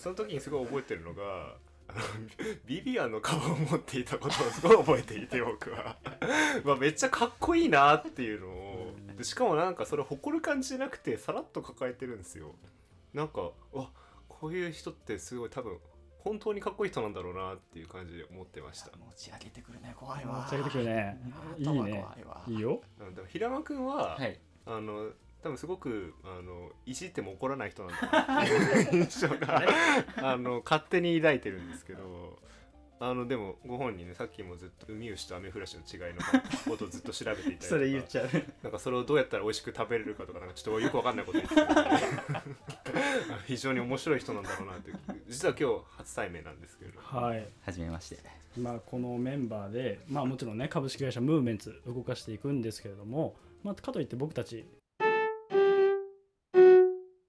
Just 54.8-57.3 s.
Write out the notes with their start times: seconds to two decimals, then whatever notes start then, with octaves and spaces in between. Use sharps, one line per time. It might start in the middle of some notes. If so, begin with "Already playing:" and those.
55.01 A4
55.52 G4
56.55 F#4